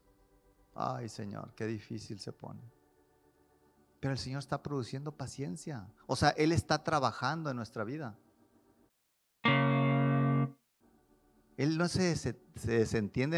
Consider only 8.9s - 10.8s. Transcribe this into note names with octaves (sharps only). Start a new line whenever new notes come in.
C#3 A#3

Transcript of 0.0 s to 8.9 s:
Ay Señor, qué difícil se pone. Pero el Señor está produciendo paciencia. O sea, Él está trabajando en nuestra vida.